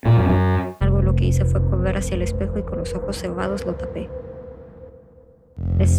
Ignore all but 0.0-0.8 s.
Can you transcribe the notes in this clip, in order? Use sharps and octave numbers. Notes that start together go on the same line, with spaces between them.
A#2
F#2
F#2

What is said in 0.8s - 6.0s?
algo, lo que hice fue correr hacia el espejo y con los ojos cerrados lo tapé. Les